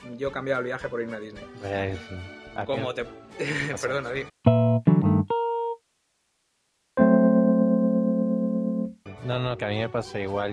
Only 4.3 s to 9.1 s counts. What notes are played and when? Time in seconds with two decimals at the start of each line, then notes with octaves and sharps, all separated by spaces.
4.46 A#2 B4 E5
4.87 D3 E3 F#3
5.02 G2 D#3 A3
5.30 A#4
6.97 F#3 A3 C4 C5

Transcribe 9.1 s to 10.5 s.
No, no, que a mí me pasa igual.